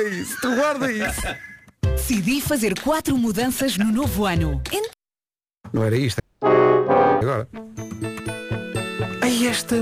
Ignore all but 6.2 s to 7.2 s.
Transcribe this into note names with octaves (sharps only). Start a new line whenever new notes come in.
C3 G3 D#4 F#4 G#4
A#1 G2 C#3 B3 G4 C5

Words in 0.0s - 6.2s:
isso, tu guarda isso. Decidi fazer quatro mudanças no novo ano. Ent- Não era isto